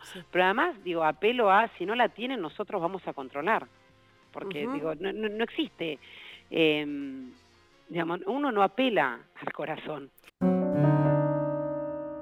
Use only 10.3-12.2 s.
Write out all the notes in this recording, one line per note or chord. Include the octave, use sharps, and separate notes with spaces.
F#3 C4
D4
D3
D#4
D4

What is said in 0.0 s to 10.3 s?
Sí. Pero además, digo, apelo a, si no la tienen, nosotros vamos a controlar. Porque, digo, no, no, no existe, eh, digamos, uno no apela al corazón,